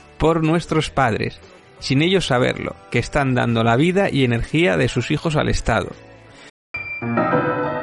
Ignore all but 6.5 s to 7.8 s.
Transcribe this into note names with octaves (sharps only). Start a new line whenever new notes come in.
D7
A#2
C2 F3 D#4 G5 E6
B1 D3 B4 G6
D#5 A5